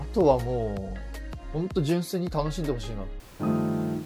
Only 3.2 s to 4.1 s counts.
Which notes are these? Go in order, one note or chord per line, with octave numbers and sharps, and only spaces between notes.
G2 D#3 F3 A3 D#6